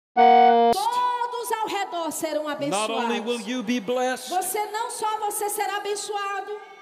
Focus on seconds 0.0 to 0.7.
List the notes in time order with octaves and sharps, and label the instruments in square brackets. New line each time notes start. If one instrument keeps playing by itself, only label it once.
[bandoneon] A#3 F#5